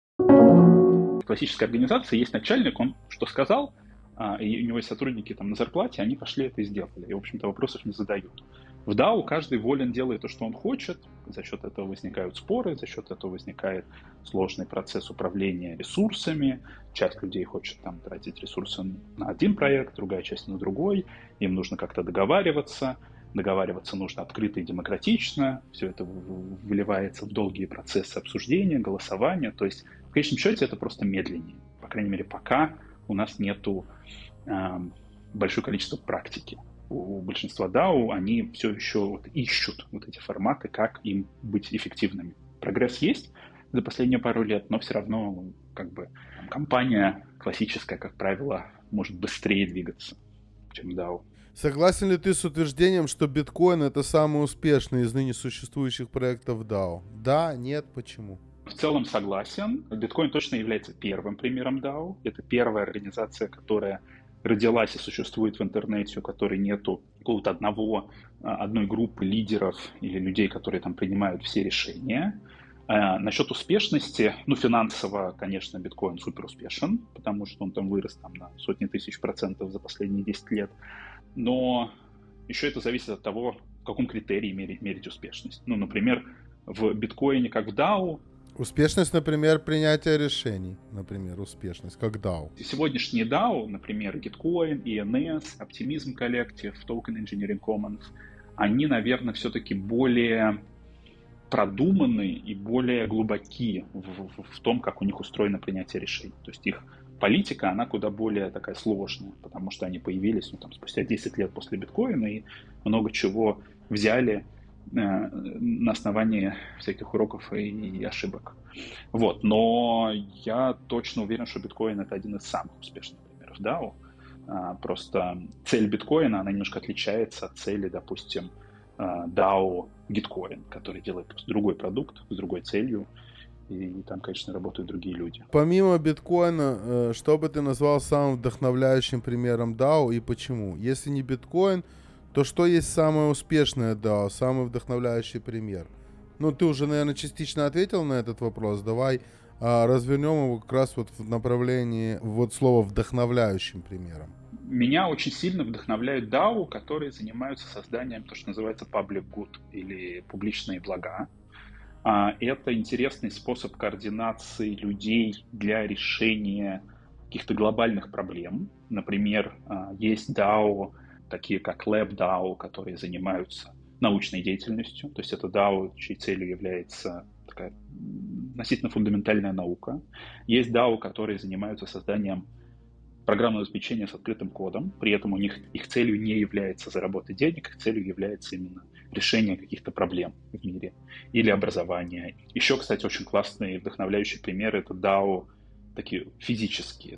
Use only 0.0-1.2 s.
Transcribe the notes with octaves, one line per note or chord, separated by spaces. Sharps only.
F#4
C#4
A#3
F3
F#4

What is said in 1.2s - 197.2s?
в классической организации есть начальник, он что сказал, и у него есть сотрудники там на зарплате, они пошли это и сделали. И, в общем-то, вопросов не задают. В DAO каждый волен делает то, что он хочет, за счет этого возникают споры, за счет этого возникает сложный процесс управления ресурсами. Часть людей хочет там тратить ресурсы на один проект, другая часть на другой, им нужно как-то договариваться договариваться нужно открыто и демократично, все это выливается в долгие процессы обсуждения, голосования, то есть в конечном счете это просто медленнее. По крайней мере, пока у нас нету э, большое количество практики. У, у большинства DAO они все еще вот ищут вот эти форматы, как им быть эффективными. Прогресс есть за последние пару лет, но все равно как бы компания классическая, как правило, может быстрее двигаться, чем DAO. Согласен ли ты с утверждением, что биткоин это самый успешный из ныне существующих проектов DAO? Да, нет, почему? В целом согласен. Биткоин точно является первым примером DAO. Это первая организация, которая родилась и существует в интернете, у которой нету какого-то одного, а, одной группы лидеров или людей, которые там принимают все решения. А, насчет успешности, ну, финансово, конечно, биткоин супер успешен, потому что он там вырос там, на сотни тысяч процентов за последние 10 лет но еще это зависит от того, в каком критерии мерить, мерить успешность. Ну, например, в биткоине, как в DAO, Успешность, например, принятия решений, например, успешность, как DAO. Сегодняшние DAO, например, Gitcoin, ENS, Optimism Collective, Token Engineering Commons, они, наверное, все-таки более продуманы и более глубоки в, в, в том, как у них устроено принятие решений. То есть их политика, она куда более такая сложная, потому что они появились ну, там, спустя 10 лет после биткоина и много чего взяли на основании всяких уроков и, ошибок. Вот. Но я точно уверен, что биткоин это один из самых успешных примеров DAO. А, просто цель биткоина, она немножко отличается от цели, допустим, DAO Gitcoin, который делает другой продукт с другой целью, и, там, конечно, работают другие люди. Помимо биткоина, э, что бы ты назвал самым вдохновляющим примером DAO и почему? Если не биткоин, то что есть самое успешное DAO, самый вдохновляющий пример? Ну, ты уже, наверное, частично ответил на этот вопрос. Давай а, развернем его как раз вот в направлении вот слова вдохновляющим примером. Меня очень сильно вдохновляют DAO, которые занимаются созданием то, что называется public good или публичные блага. А, это интересный способ координации людей для решения каких-то глобальных проблем. Например, а, есть DAO, такие как LabDAO, которые занимаются научной деятельностью. То есть это DAO, чьей целью является такая относительно фундаментальная наука. Есть DAO, которые занимаются созданием программного обеспечения с открытым кодом, при этом у них их целью не является заработать денег, их целью является именно решение каких-то проблем в мире или образование. Еще, кстати, очень классные и вдохновляющие примеры— это DAO такие физические,